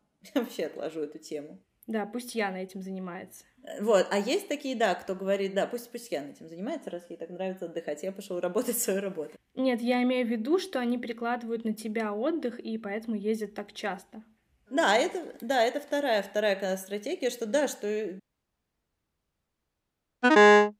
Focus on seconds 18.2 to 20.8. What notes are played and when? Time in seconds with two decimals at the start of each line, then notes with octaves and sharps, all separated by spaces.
20.24 B3
20.30 D#4
20.36 G#3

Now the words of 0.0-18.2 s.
я вообще отложу эту тему. Да, пусть Яна этим занимается. Вот, а есть такие, да, кто говорит, да, пусть пусть Яна этим занимается, раз ей так нравится отдыхать, я пошел работать свою работу. Нет, я имею в виду, что они прикладывают на тебя отдых, и поэтому ездят так часто. Да, это, да, это вторая, вторая стратегия, что да, что